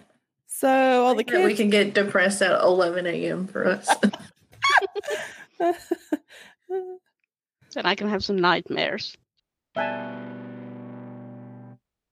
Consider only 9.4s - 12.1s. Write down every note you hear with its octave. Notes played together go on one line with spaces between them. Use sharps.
B2 G3 D5 E5 G#5 A5 F#6 G7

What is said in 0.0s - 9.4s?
So all the kids. We can get depressed at 11 a.m. for us. then I can have some nightmares.